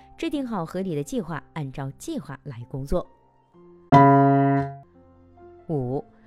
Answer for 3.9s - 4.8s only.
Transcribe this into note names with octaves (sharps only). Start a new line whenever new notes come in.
C#3 B5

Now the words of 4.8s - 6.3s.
五，